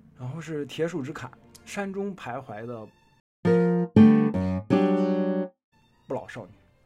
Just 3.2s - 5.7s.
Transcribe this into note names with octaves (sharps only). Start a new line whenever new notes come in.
F3 A#4
D3 G3 A3 B3 G5
F#2
F#3 G3 D4 G4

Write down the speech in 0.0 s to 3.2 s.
然后是铁树之坎，山中徘徊的